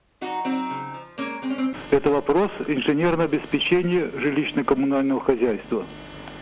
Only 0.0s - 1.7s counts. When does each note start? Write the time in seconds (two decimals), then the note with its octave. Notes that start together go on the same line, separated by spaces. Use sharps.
0.21 F#3 D#4 F#4
0.45 F#3 C4 D#4
0.70 C#3
0.94 F3
1.18 G#3 A#3 C#4
1.42 G#3 C4
1.50 C#4
1.58 C4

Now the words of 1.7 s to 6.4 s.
это вопрос инженерного обеспечения жилищно-коммунального хозяйства.